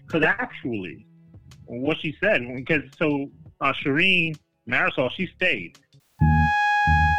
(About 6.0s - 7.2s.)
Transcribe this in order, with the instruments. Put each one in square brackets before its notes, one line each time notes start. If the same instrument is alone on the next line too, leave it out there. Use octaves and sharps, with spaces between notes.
[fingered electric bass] F1 D#2 D#3 A#3 [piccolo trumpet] G#5
[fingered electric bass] F1 D#2 D#3